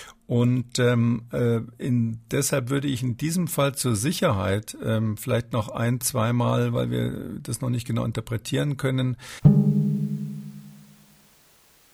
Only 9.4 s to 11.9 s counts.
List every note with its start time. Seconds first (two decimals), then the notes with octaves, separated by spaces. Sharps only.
9.45 D3 D#3 G3 G#3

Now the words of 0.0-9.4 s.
Und ähm, äh, in, deshalb würde ich in diesem Fall zur Sicherheit ähm, vielleicht noch ein, zweimal, weil wir das noch nicht genau interpretieren können,